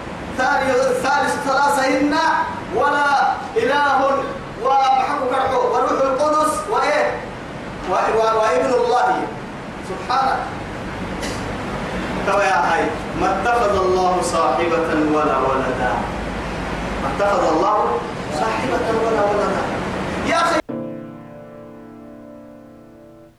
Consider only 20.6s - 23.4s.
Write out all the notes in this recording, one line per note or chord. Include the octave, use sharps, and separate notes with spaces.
A#2 D3 E3 C4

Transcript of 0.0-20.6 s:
ثالث ثلاثهن ولا إله ومحق كرحو وروح القدس وإيه؟ وابن الله سبحانه توا يا هاي ما اتخذ الله صاحبة ولا ولدا؟ ما اتخذ الله صاحبة ولا ولدا؟ يا أخي